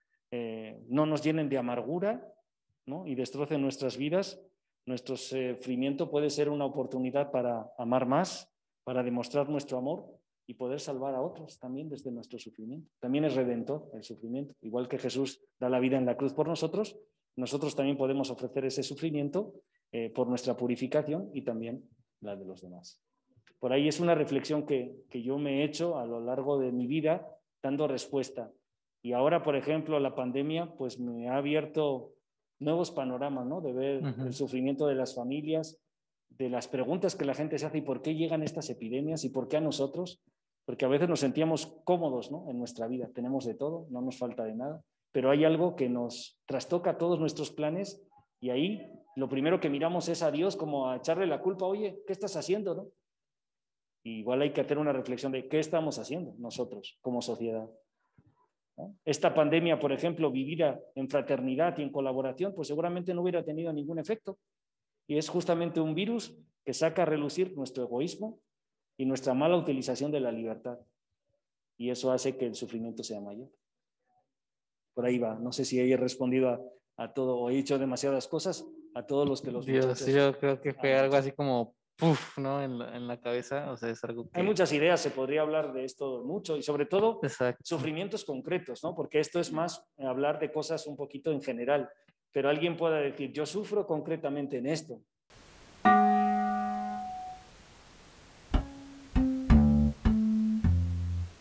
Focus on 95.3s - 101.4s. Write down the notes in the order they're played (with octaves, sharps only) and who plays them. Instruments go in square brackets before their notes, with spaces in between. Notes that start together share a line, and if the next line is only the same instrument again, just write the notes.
[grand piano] G#3 D6 A#6 [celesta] F#5
[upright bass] C#4
C4
D2
A3
F2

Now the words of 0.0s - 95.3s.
eh, no nos llenen de amargura y destrocen nuestras vidas, nuestro sufrimiento puede ser una oportunidad para amar más, para demostrar nuestro amor y poder salvar a otros también desde nuestro sufrimiento. También es redentor el sufrimiento. Igual que Jesús da la vida en la cruz por nosotros, nosotros también podemos ofrecer ese sufrimiento eh, por nuestra purificación y también la de los demás. Por ahí es una reflexión que, que yo me he hecho a lo largo de mi vida dando respuesta. Y ahora, por ejemplo, la pandemia pues me ha abierto nuevos panoramas, ¿no? De ver el sufrimiento de las familias, de las preguntas que la gente se hace y por qué llegan estas epidemias y por qué a nosotros, porque a veces nos sentíamos cómodos, ¿no? En nuestra vida, tenemos de todo, no nos falta de nada, pero hay algo que nos trastoca todos nuestros planes y ahí lo primero que miramos es a Dios como a echarle la culpa, oye, ¿qué estás haciendo, no? igual hay que hacer una reflexión de qué estamos haciendo nosotros como sociedad. Esta pandemia, por ejemplo, vivida en fraternidad y en colaboración, pues seguramente no hubiera tenido ningún efecto. Y es justamente un virus que saca a relucir nuestro egoísmo y nuestra mala utilización de la libertad. Y eso hace que el sufrimiento sea mayor. Por ahí va. No sé si he respondido a, todo o he dicho demasiadas cosas a todos los que los... Dios, yo creo que fue algo así como puff, ¿no? En la, en la cabeza, o sea, es algo que... Hay muchas ideas, se podría hablar de esto mucho y sobre todo Exacto. sufrimientos concretos, ¿no? Porque esto es más hablar de cosas un poquito en general, pero alguien pueda decir, yo sufro concretamente en esto.